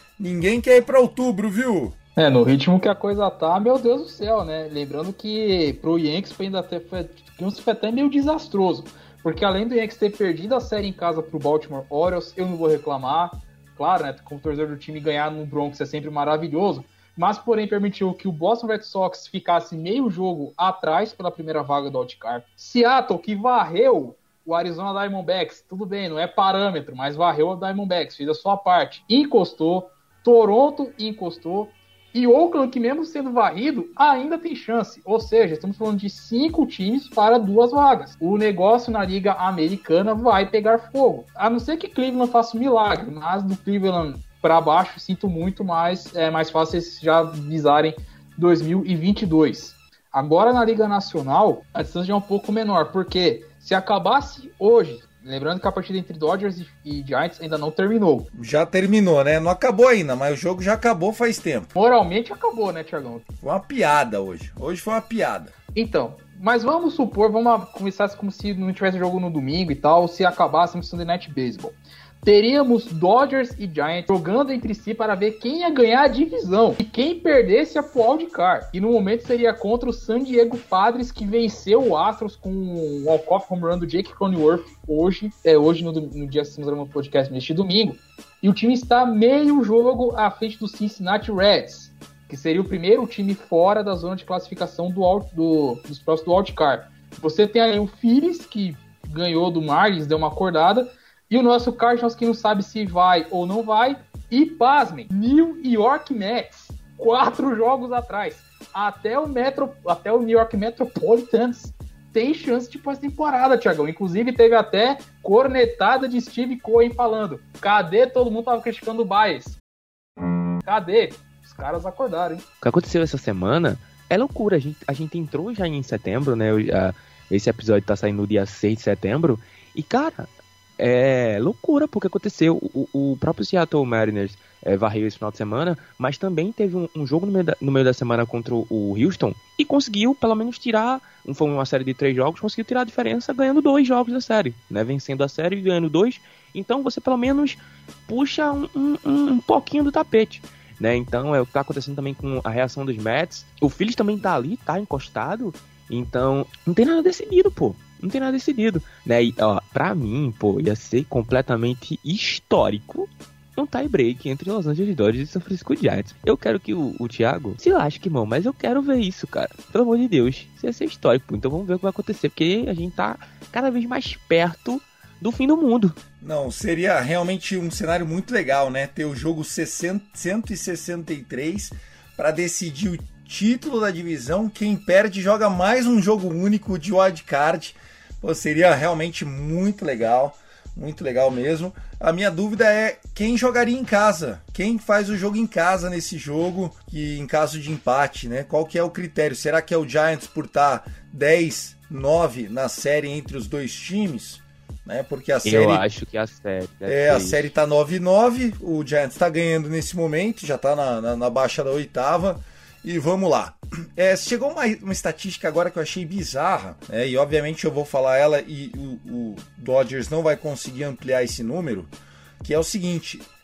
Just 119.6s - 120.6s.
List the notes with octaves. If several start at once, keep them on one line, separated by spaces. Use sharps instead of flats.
F2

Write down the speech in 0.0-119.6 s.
Ninguém quer ir para outubro, viu? É, no ritmo que a coisa tá, meu Deus do céu, né? Lembrando que pro Yankees foi ainda até foi, foi até meio desastroso. Porque além do Yankees ter perdido a série em casa pro Baltimore Orioles, eu não vou reclamar. Claro, né? Como torcedor do time ganhar no Bronx é sempre maravilhoso mas porém permitiu que o Boston Red Sox ficasse meio jogo atrás pela primeira vaga do Outcard. Seattle, que varreu o Arizona Diamondbacks, tudo bem, não é parâmetro, mas varreu o Diamondbacks, fez a sua parte, encostou, Toronto encostou, e Oakland, que mesmo sendo varrido, ainda tem chance. Ou seja, estamos falando de cinco times para duas vagas. O negócio na Liga Americana vai pegar fogo. A não ser que Cleveland faça um milagre, mas do Cleveland para baixo, sinto muito, mas é mais fácil eles já visarem 2022. Agora na Liga Nacional, a distância é um pouco menor, porque Se acabasse hoje, lembrando que a partida entre Dodgers e, e Giants ainda não terminou. Já terminou, né? Não acabou ainda, mas o jogo já acabou faz tempo. Moralmente acabou, né, Tiagão? Foi uma piada hoje. Hoje foi uma piada. Então, mas vamos supor, vamos começar como se não tivesse jogo no domingo e tal, se acabasse Sunday Night Baseball teríamos Dodgers e Giants jogando entre si para ver quem ia ganhar a divisão e quem perdesse a wildcard. E no momento seria contra o San Diego Padres que venceu o Astros com o walk-off home run do Jake Cronenworth hoje, é hoje no, no dia que estamos gravando podcast neste domingo. E o time está meio jogo à frente do Cincinnati Reds, que seria o primeiro time fora da zona de classificação do, do dos próximos do wildcard. Você tem aí o Phillies que ganhou do Marlins, deu uma acordada, e o nosso Cardinals que não sabe se vai ou não vai. E pasmem, New York Mets, quatro jogos atrás. Até o, Metro, até o New York Metropolitans tem chance de pós-temporada, Tiagão. Inclusive, teve até cornetada de Steve Cohen falando: cadê todo mundo tava criticando o Bias?